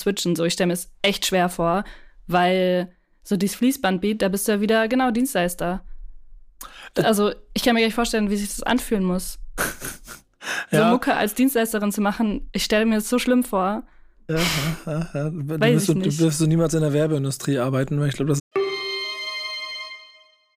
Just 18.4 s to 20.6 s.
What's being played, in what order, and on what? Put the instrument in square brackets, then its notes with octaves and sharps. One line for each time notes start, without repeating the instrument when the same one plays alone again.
[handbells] G4 [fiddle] D#5 C6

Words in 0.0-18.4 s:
switchen. So, ich stelle mir es echt schwer vor, weil so dieses Fließbandbeat, da bist du ja wieder genau Dienstleister. Äh. Also, ich kann mir gar nicht vorstellen, wie sich das anfühlen muss. ja. So Mucke als Dienstleisterin zu machen, ich stelle mir das so schlimm vor. Ja, ja, ja. Du, wirst du, du wirst du niemals in der Werbeindustrie arbeiten, weil ich glaube, das